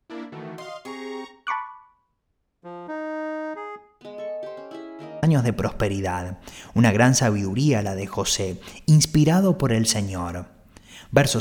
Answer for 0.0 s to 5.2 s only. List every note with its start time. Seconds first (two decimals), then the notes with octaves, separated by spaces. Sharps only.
0.10 A#3 D4 E4
0.32 D#3 E3 A3 F#4
0.58 D#5 F5 C6
0.85 C4 G4 G#4 A#5 C#6
1.47 A5 B5 C#6 D6 F#6
2.64 F3
2.88 D#4
3.56 G#4
4.01 G#3 B3
4.18 A4 C#6
4.43 G4 C5
4.57 C#4
4.71 E4 G#4 E5
4.99 D#3 A#3 A#4 D#5